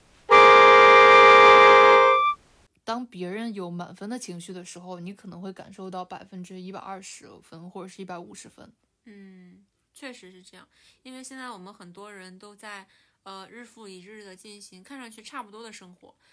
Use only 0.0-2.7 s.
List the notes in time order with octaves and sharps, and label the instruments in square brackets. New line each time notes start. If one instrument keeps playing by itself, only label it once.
[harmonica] G#4 A#4 C5 [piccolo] D6